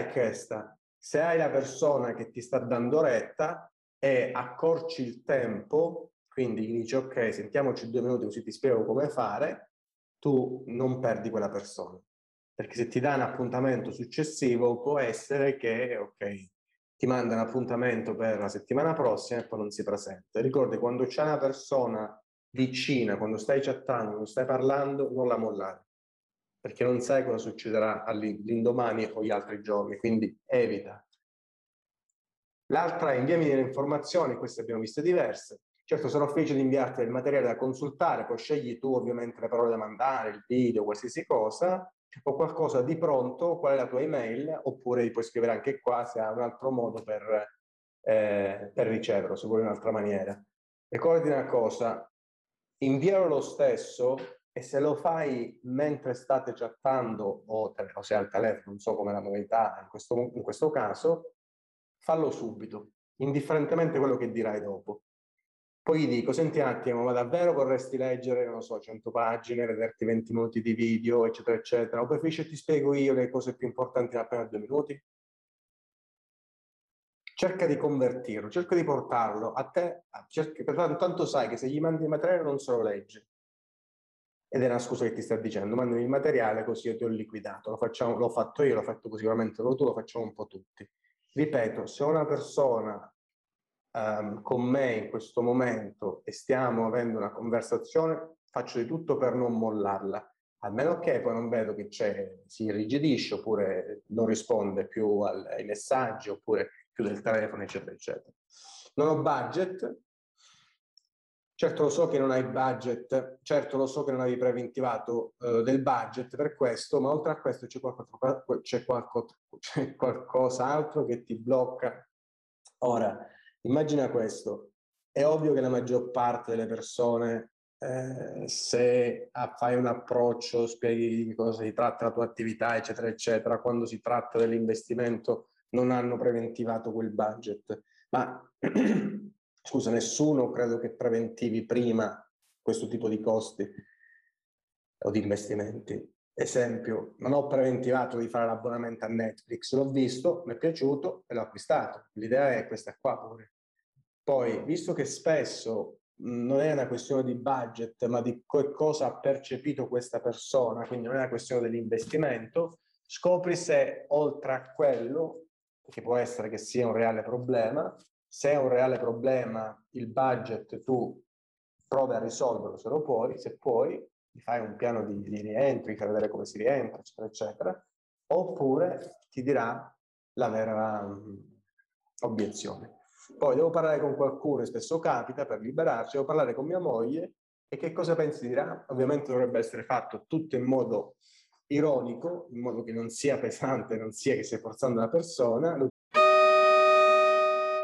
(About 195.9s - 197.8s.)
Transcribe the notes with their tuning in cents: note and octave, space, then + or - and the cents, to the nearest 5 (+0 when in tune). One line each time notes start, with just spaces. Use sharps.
F#4 +45 D#5 +0